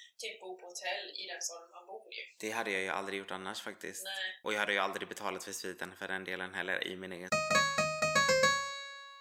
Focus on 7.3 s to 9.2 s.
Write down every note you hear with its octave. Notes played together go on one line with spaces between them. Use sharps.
D#5
D#5
C#5
D#5
D#5
C#5
C5
C#5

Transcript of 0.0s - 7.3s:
typ bo på hotell i den staden man bor ju. Det hade jag ju aldrig gjort annars faktiskt. Nej. Och jag hade ju aldrig betalat för sviten för den delen heller i min egen